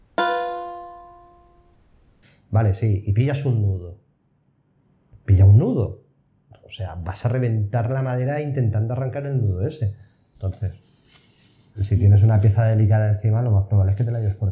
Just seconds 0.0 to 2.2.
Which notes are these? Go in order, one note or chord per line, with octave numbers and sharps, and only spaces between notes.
F4 B4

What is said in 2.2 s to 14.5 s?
Vale, sí, y pillas un nudo. Pilla un nudo. O sea, vas a reventar la madera intentando arrancar el nudo ese. Entonces, si tienes una pieza delicada encima, lo más probable es que te la lleves por